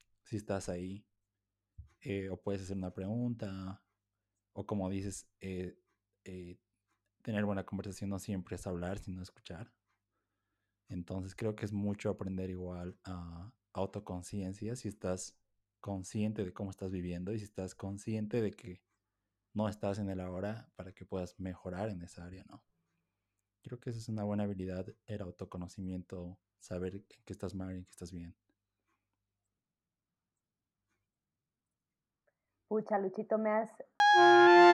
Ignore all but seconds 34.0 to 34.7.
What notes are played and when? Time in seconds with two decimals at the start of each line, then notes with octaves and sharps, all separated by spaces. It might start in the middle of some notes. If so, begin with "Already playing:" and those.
Already playing: G#5
34.15 F4
34.47 A5